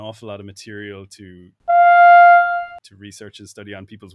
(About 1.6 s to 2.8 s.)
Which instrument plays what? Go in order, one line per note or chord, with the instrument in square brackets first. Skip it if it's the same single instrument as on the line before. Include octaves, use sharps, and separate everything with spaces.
[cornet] F5